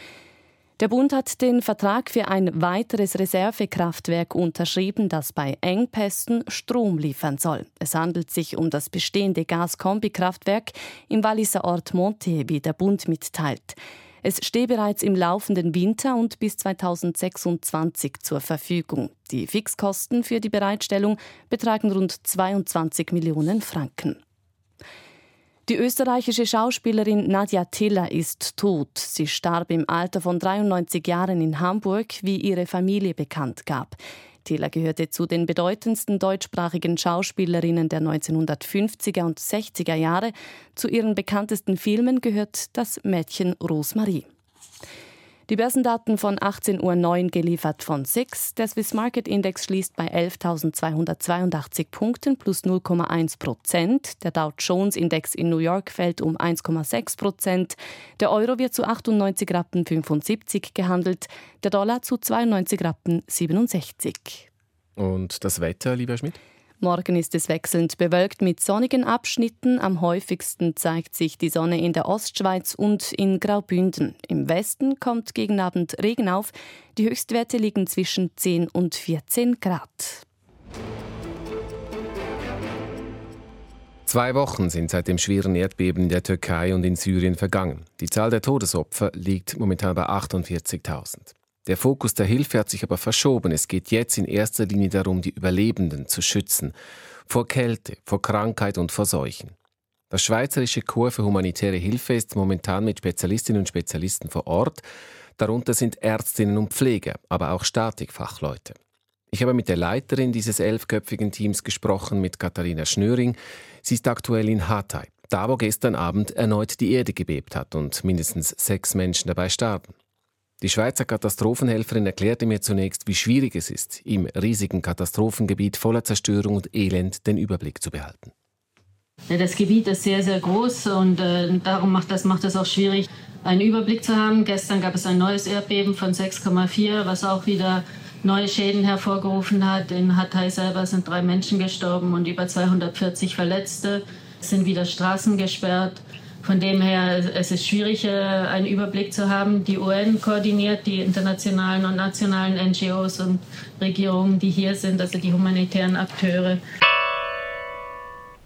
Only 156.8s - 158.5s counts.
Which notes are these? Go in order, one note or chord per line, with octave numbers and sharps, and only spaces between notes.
B4 C#5 D5 E5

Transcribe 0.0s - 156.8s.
Der Bund hat den Vertrag für ein weiteres Reservekraftwerk unterschrieben, das bei Engpässen Strom liefern soll. Es handelt sich um das bestehende Gaskombikraftwerk im Walliser Ort Monte, wie der Bund mitteilt. Es stehe bereits im laufenden Winter und bis 2026 zur Verfügung. Die Fixkosten für die Bereitstellung betragen rund 22 Millionen Franken. Die österreichische Schauspielerin Nadja Tiller ist tot. Sie starb im Alter von 93 Jahren in Hamburg, wie ihre Familie bekannt gab. Tiller gehörte zu den bedeutendsten deutschsprachigen Schauspielerinnen der 1950er und 60er Jahre. Zu ihren bekanntesten Filmen gehört das Mädchen Rosmarie. Die Börsendaten von 18.09 Uhr geliefert von SIX. Der Swiss Market Index schließt bei 11.282 Punkten plus 0,1 Prozent. Der Dow Jones Index in New York fällt um 1,6 Prozent. Der Euro wird zu 98 Rappen 75 gehandelt. Der Dollar zu 92 Rappen 67. Und das Wetter, lieber Schmidt? Morgen ist es wechselnd bewölkt mit sonnigen Abschnitten. Am häufigsten zeigt sich die Sonne in der Ostschweiz und in Graubünden. Im Westen kommt gegen Abend Regen auf. Die Höchstwerte liegen zwischen 10 und 14 Grad. Zwei Wochen sind seit dem schweren Erdbeben in der Türkei und in Syrien vergangen. Die Zahl der Todesopfer liegt momentan bei 48.000. Der Fokus der Hilfe hat sich aber verschoben. Es geht jetzt in erster Linie darum, die Überlebenden zu schützen. Vor Kälte, vor Krankheit und vor Seuchen. Das Schweizerische Chor für humanitäre Hilfe ist momentan mit Spezialistinnen und Spezialisten vor Ort. Darunter sind Ärztinnen und Pfleger, aber auch Statikfachleute. Ich habe mit der Leiterin dieses elfköpfigen Teams gesprochen, mit Katharina Schnöring. Sie ist aktuell in Hatay, da wo gestern Abend erneut die Erde gebebt hat und mindestens sechs Menschen dabei starben. Die Schweizer Katastrophenhelferin erklärte mir zunächst, wie schwierig es ist, im riesigen Katastrophengebiet voller Zerstörung und Elend den Überblick zu behalten. Das Gebiet ist sehr, sehr groß und äh, darum macht das, macht es auch schwierig, einen Überblick zu haben. Gestern gab es ein neues Erdbeben von 6,4, was auch wieder neue Schäden hervorgerufen hat. In Hatay selber sind drei Menschen gestorben und über 240 Verletzte. Es sind wieder Straßen gesperrt. Von dem her, es ist schwierig, äh, einen Überblick zu haben. Die UN koordiniert die internationalen und nationalen NGOs und Regierungen, die hier sind, also die humanitären Akteure.